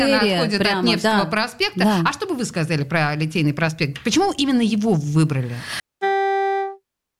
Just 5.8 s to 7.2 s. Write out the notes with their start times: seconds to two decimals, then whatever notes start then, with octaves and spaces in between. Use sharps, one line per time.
6.02 G4